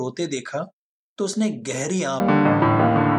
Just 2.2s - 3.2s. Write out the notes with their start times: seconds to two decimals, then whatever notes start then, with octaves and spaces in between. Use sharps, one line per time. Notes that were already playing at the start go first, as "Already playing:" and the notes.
Already playing: D#2 G3
2.28 D3
2.45 A1
2.62 A2
2.79 D#2
2.96 D3